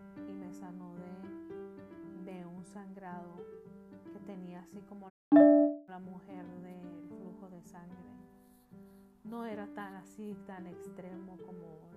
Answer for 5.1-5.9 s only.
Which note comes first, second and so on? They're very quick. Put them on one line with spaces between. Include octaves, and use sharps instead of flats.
D4 E5 D5